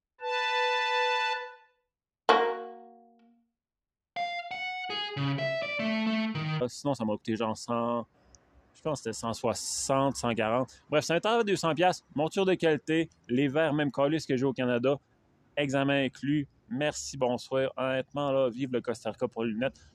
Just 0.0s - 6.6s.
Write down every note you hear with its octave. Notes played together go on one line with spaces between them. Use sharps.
B4 A5
A#3 F#4
F5
F#5
G#4
C#3
E5
D5
A3
A3
D#3